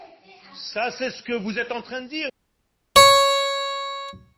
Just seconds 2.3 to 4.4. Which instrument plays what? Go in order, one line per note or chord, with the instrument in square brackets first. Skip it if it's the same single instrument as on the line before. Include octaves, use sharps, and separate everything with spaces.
[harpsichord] C#5